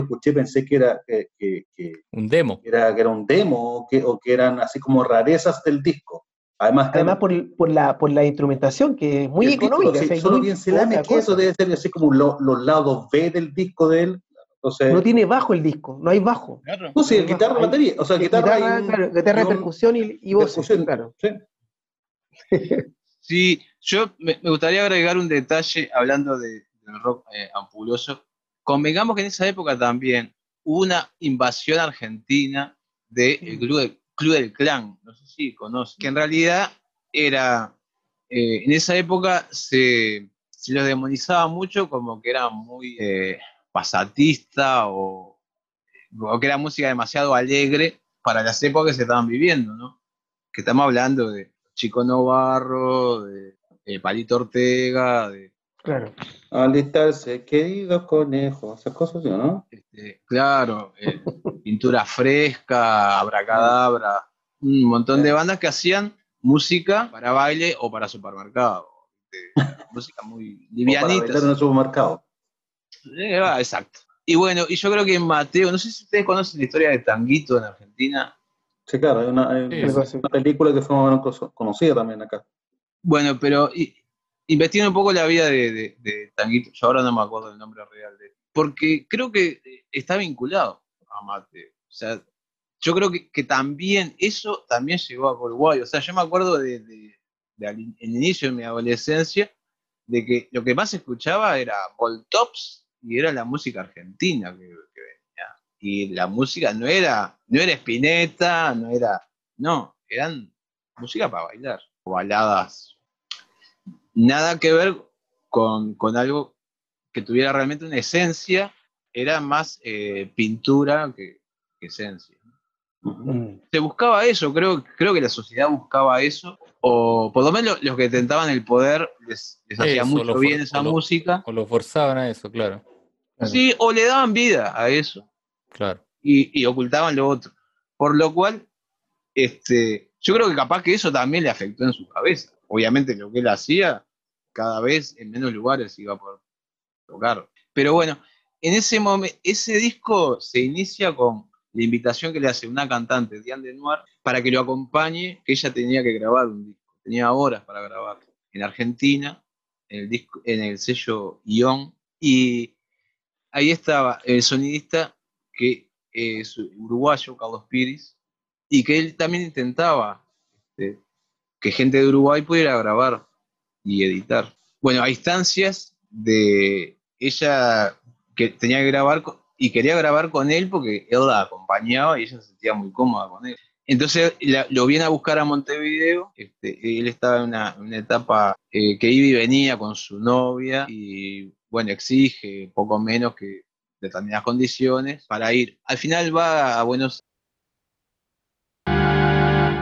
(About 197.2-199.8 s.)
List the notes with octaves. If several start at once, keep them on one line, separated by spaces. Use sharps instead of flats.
D2 G3 F4 F#5 G#5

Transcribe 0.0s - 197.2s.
escuché pensé que era que, un demo. Era, que era un demo que, o que eran así como rarezas del disco. Además, Además por, por, la, por la instrumentación, que es muy económica. solo bien se que eso debe ser así como los lados B del disco de él. Entonces, no tiene bajo el disco, no hay bajo. No, sí, guitarra, y batería. O sea, guitarra, guitarra, claro, guitarra percusión y, y voz. Claro. Sí. sí, yo me, gustaría agregar un detalle hablando de, del rock eh, ampuloso. Convengamos que en esa época también hubo una invasión argentina del de club, Club del Clan, no sé si conocen, que en realidad era, eh, en esa época se, se, los demonizaba mucho como que era muy eh, pasatista o, que era música demasiado alegre para las épocas que se estaban viviendo, ¿no? Que estamos hablando de Chico Novarro, de, Palito Ortega, de... Claro. Alistarse, querido conejo, esas cosas, ¿no? Este, claro, eh, pintura fresca, abracadabra, un montón de bandas que hacían música para baile o para supermercado. música muy livianita. para en el supermercado. Eh, exacto. Y bueno, y yo creo que Mateo, no sé si ustedes conocen la historia de Tanguito en Argentina. Sí, claro, hay una, película que fue conocida también acá. Bueno, pero investiguen un poco la vida de, Tanguito, yo ahora no me acuerdo el nombre real de porque creo que está vinculado a Mateo. O sea, yo creo que, también eso también llegó a Uruguay. O sea, yo me acuerdo de, inicio de mi adolescencia de que lo que más escuchaba era Voltops y era la música argentina que, venía. Y la música no era, no era Spinetta, no era, no, eran música para bailar, o baladas. Nada que ver con, algo que tuviera realmente una esencia, era más eh, pintura que esencia. Mm. Se buscaba eso, creo, creo que la sociedad buscaba eso, o por lo menos los que tentaban el poder les, hacía mucho bien esa música. O lo forzaban a eso, claro. Sí, o le daban vida a eso. Claro. Y, ocultaban lo otro. Por lo cual, este, yo creo que capaz que eso también le afectó en su cabeza. Obviamente lo que él hacía, cada vez en menos lugares iba a poder tocar. Pero bueno, en ese momento, ese disco se inicia con la invitación que le hace una cantante, Diane Denoir, para que lo acompañe, que ella tenía que grabar un disco, tenía horas para grabar en Argentina, en el, disco, en el sello Ion, y ahí estaba el sonidista que es uruguayo, Carlos Piris, y que él también intentaba este, que gente de Uruguay pudiera grabar y editar. Bueno, a instancias de ella que tenía que grabar y quería grabar con él porque él la acompañaba y ella se sentía muy cómoda con él. Entonces lo viene a buscar a Montevideo, este, él estaba en una, etapa eh, que iba y venía con su novia y bueno, exige poco menos que determinadas condiciones para ir. Al final va a Buenos